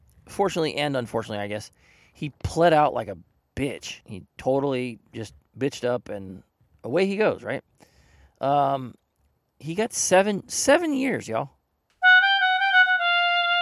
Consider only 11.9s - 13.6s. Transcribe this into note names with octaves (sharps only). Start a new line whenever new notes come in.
F#5
G5
F#5
G5
F#5
F#5
F5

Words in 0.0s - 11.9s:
fortunately and unfortunately, I guess, he pled out like a bitch. He totally just bitched up and away he goes, right? Um, he got seven seven years, y'all.